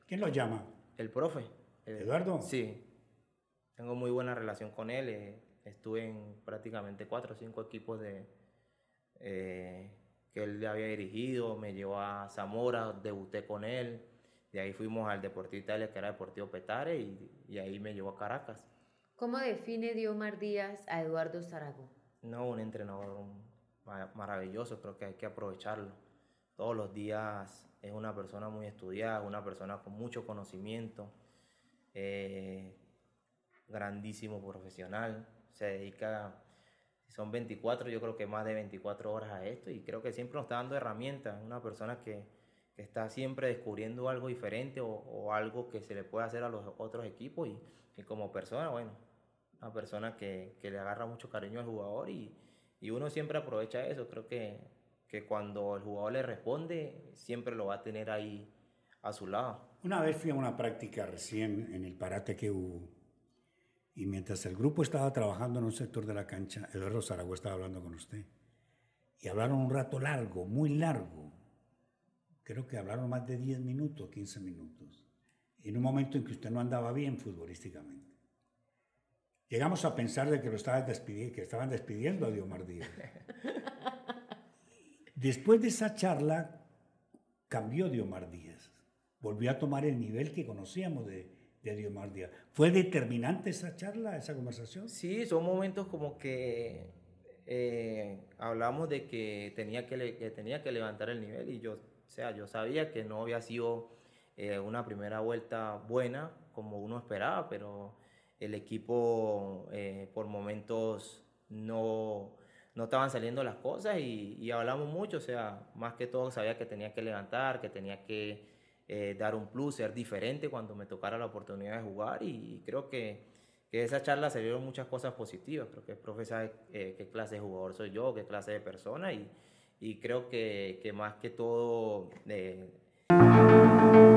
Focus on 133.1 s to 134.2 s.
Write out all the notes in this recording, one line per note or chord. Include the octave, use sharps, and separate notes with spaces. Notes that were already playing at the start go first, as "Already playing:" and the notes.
Already playing: F3
A#1
A3
A3
A3
A3
A3